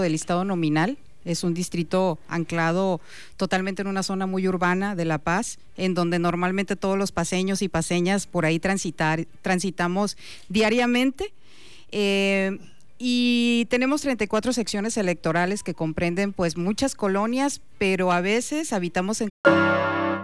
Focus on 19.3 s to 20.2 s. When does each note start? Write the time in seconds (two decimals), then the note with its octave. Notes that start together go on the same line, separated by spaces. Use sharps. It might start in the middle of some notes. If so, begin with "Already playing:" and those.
19.45 G2 E3 C#5 F6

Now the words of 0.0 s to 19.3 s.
de listado nominal. Es un distrito anclado totalmente en una zona muy urbana de La Paz, en donde normalmente todos los paseños y paseñas por ahí transitar, transitamos diariamente. Eh, y tenemos 34 secciones electorales que comprenden pues muchas colonias, pero a veces habitamos en